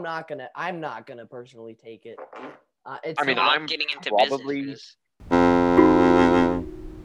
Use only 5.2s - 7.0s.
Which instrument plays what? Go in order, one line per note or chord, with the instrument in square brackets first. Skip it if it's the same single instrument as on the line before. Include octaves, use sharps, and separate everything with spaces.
[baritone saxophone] F2
[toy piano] D#4 F4 F#4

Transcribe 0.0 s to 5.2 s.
not gonna, I'm not gonna personally take it. Uh, it's I mean, We're not- not I'm getting into probably- businesses.